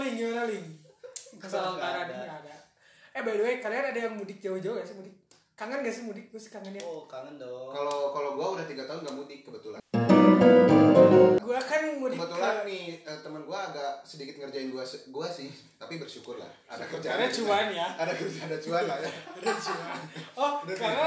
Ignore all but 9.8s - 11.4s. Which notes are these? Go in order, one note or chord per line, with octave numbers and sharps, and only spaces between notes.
A#2 A#3
F#3 B3 D#4 F4 B4 D5
A#3 B3 E4 B4 F5
A2 D#3 C4 B4 D5 F5
D#3 F#3 C4 D#4 C5
F#4 A#4 C#5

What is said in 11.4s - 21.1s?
Gue kan mudik kebetulan ke- nih eh, teman gua agak sedikit ngerjain gua se- gua sih tapi bersyukur lah ada kerjaan Karena cuan ya. ada kerja ada cuan lah ya Ada cuan. Oh, karena